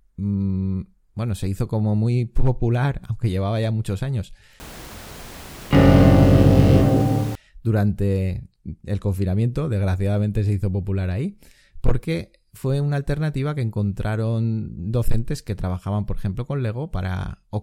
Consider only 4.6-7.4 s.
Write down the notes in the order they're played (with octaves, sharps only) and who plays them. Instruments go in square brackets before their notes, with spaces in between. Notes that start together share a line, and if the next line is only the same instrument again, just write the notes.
[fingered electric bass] F#1 F#2 [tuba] C2 [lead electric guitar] A2 D3 [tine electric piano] C#4